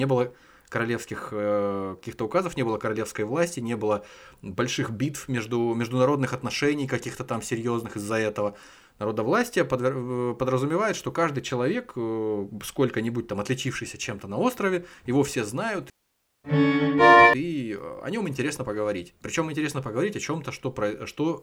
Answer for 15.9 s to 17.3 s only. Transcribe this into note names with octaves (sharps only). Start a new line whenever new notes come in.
D3 C#4
F4 A#4 D5